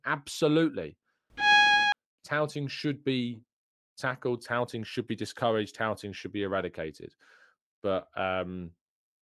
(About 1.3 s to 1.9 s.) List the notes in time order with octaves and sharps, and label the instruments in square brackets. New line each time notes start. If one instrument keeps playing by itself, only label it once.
[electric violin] G#5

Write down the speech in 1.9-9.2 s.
Touting should be tackled. Touting should be discouraged. Touting should be eradicated. But um,